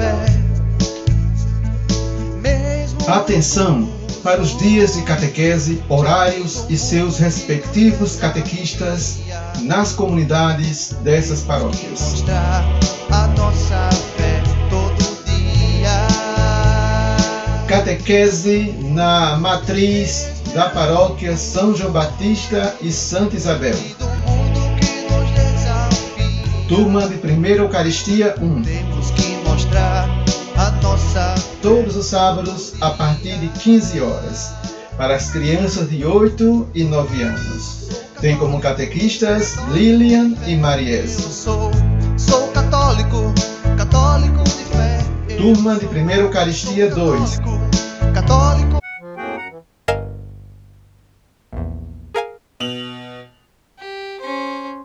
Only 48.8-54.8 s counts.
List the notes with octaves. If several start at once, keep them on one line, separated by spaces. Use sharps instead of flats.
F#5
F3
F2 A2 A#3 F#4 G#4 G5
F#2 F#5 A#5
E3
G1 A#4 D#5 F5 G#5 E7
A#1 E2
G#4 A#4 F5 G#5
B2 F7 F#7
G4
C#4 C5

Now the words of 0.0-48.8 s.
Atenção para os dias de catequese, horários e seus respectivos catequistas nas comunidades dessas paróquias. Catequese na matriz da paróquia São João Batista e Santa Isabel. Turma de Primeira Eucaristia 1. Temos que mostrar a nossa todos os sábados a partir de 15 horas, para as crianças de 8 e 9 anos. Tem como catequistas Lilian e Eu Mariese. sou, sou católico, católico de fé. Turma de Primeira Eucaristia 2,